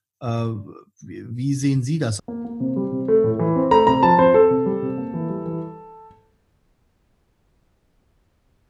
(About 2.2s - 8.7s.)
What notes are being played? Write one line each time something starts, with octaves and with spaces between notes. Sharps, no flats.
A#3
A#3
C3
G3
C3
A3
A2
E3
C4
A3 A#5
C3 A#5
F3 A5
C4 C5
C4 A4
C3
G3
C3
A#3
E3
G3
E3